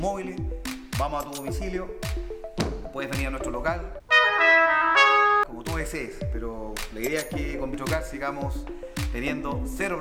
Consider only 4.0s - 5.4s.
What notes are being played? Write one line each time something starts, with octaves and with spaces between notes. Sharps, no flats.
B4 D#5
G#4
E4 E5
D#4
E4
G#4 C#5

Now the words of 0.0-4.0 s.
móviles, vamos a tu domicilio, puedes venir a nuestro local